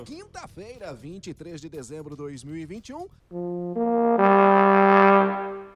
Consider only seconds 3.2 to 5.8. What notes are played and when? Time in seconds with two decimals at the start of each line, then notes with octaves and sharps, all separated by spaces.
3.32 F3
3.75 A#3
4.18 G3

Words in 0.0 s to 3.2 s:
quinta-feira, 23 de dezembro de 2021.